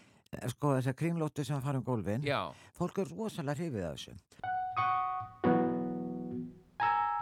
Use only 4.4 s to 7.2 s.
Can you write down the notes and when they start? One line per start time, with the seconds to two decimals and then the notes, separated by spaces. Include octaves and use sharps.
4.44 F#5
4.77 F#5 C#6 D#6
5.44 E3 F#3 B3 F#4
6.80 G#5 A#5 E6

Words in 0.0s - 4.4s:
Sko þessar kringlóttu sem fara um gólfin Já, fólk er rosalega hrifið af þessu